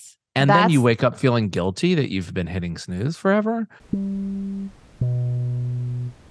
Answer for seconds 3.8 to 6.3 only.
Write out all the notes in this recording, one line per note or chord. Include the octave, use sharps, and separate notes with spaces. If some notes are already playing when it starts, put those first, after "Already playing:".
G3
B2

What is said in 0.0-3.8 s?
And then you wake up feeling guilty that you've been hitting snooze forever.